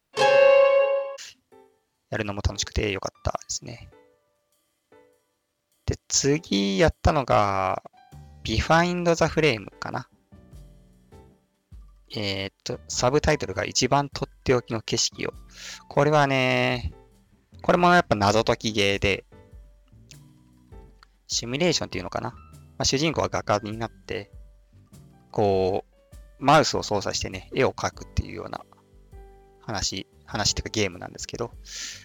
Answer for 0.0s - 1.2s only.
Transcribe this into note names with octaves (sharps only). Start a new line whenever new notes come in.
A4 C5 C#5 G#5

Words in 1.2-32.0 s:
やるのも楽しくてよかったですね。で、次やったのが、Behind the Frame かな。えー、っと、サブタイトルが一番とっておきの景色を。これはね、これもやっぱ謎解きゲーで、シミュレーションっていうのかな。まあ、主人公は画家になって、こう、マウスを操作してね、絵を描くっていうような話、話っていうかゲームなんですけど、